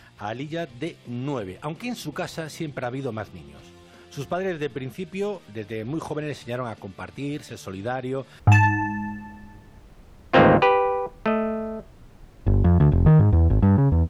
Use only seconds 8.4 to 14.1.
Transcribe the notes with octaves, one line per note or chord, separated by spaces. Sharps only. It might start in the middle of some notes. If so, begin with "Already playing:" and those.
G#2 A5
A1 D#2 G#3 A#3 C4 F4
G4 B4
A3 D#5
G1
F2
D2
F1
D#3
G#2
E2
G#1
G2
C#3
E2